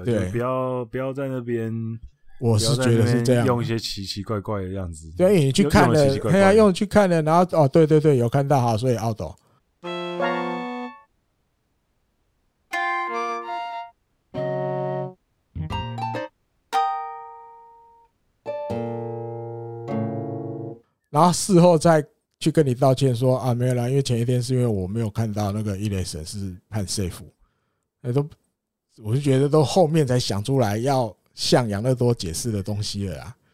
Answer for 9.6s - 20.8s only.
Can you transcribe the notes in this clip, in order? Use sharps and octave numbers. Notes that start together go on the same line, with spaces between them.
F3 E5
B3 C#5 F5 A5 A#5 C#6
F4 G5
A#3 D6
F5 A#5
C#3 F#3 C4 D#5
F2 D3 D#3
G#1 E2 G#2 G4 C5 A#5
A#2
G5 A5
D#4 C5 D5
A#4 G5 D#6
D5 A5
A#2 A4
A2 C#3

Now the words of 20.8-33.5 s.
然后事后再。去跟你道歉说啊，没有啦，因为前一天是因为我没有看到那个伊雷神是判 safe，那都我是觉得都后面才想出来要向养乐多解释的东西了啦，